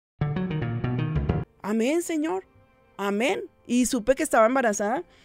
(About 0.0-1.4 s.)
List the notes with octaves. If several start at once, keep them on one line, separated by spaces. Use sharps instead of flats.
D3
F#3
D#3
A#2
B2
D#3
C#2
D#2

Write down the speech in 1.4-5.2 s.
amén, Señor, amén, y supe que estaba embarazada.